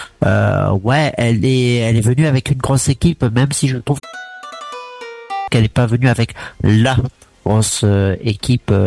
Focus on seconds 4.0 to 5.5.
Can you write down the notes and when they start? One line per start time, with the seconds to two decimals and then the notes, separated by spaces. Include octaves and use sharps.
4.03 E5
4.13 F#5
4.43 D5
4.52 E5
4.61 D5
4.72 B4
5.01 A#4
5.30 G4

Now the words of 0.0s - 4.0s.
euh, ouais, elle est, elle est venue avec une grosse équipe, même si je trouve